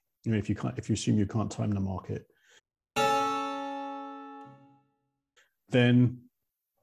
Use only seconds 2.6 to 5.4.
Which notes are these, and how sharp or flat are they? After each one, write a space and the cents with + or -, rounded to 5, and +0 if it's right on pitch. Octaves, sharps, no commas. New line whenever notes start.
C#4 +0 A4 +0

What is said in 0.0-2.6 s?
You know if you can't if you assume you can't time the market.